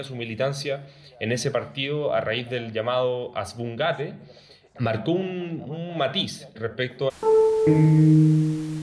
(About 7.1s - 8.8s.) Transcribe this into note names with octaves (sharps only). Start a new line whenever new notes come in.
A4
D#3